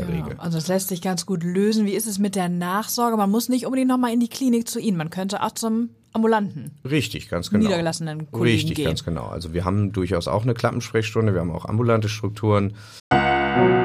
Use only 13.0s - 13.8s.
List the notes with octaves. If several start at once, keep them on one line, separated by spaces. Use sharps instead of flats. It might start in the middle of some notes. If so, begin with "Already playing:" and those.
C#2 F#5
B2 F#3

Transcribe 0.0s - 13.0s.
genau. Regel. Also das lässt sich ganz gut lösen. Wie ist es mit der Nachsorge? Man muss nicht unbedingt nochmal in die Klinik zu Ihnen. Man könnte auch zum ambulanten. Richtig, ganz genau. Niedergelassenen Kollegen Richtig, gehen. ganz genau. Also wir haben durchaus auch eine Klappensprechstunde. Wir haben auch ambulante Strukturen,